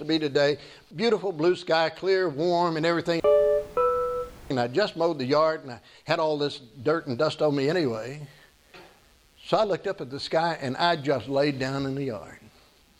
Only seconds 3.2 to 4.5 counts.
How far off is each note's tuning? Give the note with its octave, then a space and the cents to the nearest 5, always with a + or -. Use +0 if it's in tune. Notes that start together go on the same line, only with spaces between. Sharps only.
G#4 +35 D5 +0
B4 +0 E6 +0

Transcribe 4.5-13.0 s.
And I just mowed the yard and I had all this dirt and dust on me anyway. So I looked up at the sky and I just laid down in the yard